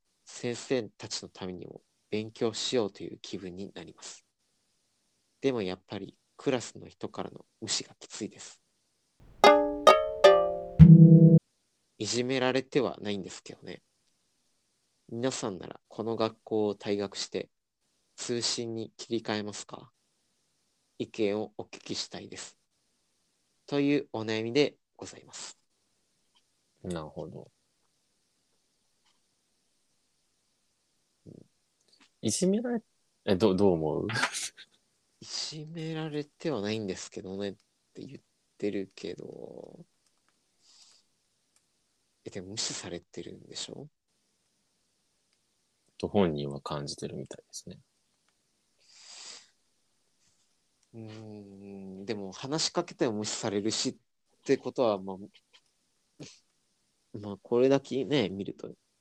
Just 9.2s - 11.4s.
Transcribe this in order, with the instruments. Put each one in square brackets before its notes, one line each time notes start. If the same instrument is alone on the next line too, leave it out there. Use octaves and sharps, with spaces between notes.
[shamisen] D4 G#4
A4 C#5 D#5
F3 G4 D5
[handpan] D#3 E3 G3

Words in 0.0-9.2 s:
先生たちのためにも勉強しようという気分になります。でもやっぱりクラスの人からの無視がきついです。